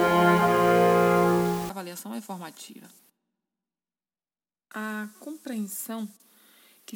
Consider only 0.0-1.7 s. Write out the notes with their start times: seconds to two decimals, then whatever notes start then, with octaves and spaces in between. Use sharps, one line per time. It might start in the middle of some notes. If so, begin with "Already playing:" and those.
Already playing: F3 G#3 F4 G#4
0.36 A#2 F3 A#3 F4 G#4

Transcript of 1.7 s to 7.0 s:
avaliação é formativa. A compreensão que